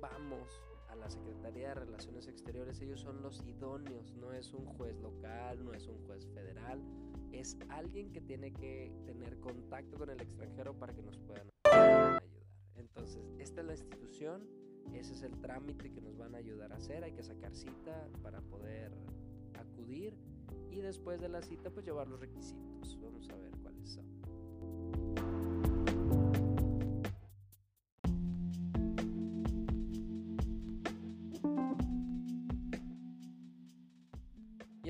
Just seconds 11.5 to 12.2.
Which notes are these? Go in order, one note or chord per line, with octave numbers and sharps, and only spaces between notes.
D5
D2 C3 F3 A3 E5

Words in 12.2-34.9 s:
ayudar. Entonces, esta es la institución, ese es el trámite que nos van a ayudar a hacer, hay que sacar cita para poder acudir y después de la cita pues llevar los requisitos. Vamos a ver cuáles son. Y